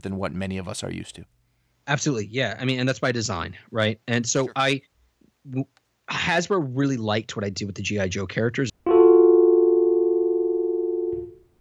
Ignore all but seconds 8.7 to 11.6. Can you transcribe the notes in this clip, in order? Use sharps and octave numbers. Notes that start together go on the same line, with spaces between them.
F4 F#4 A4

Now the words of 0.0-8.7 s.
than what many of us are used to. Absolutely, yeah. I mean, and that's by design, right? And so sure. I. Hasbro really liked what I did with the GI Joe characters